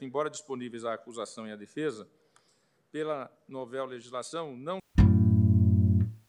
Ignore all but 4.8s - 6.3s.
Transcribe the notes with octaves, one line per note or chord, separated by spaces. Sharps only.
F#2 A2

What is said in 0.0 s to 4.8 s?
embora disponíveis à acusação e à defesa, pela novel legislação, não